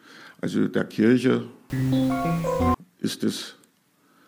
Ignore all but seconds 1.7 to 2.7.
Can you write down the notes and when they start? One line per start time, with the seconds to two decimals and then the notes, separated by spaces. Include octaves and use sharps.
1.72 C3
1.92 C4
2.10 F5 C#6
2.25 E3
2.44 B4 C5
2.59 F2 B3 F#4 C6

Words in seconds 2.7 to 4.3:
ist es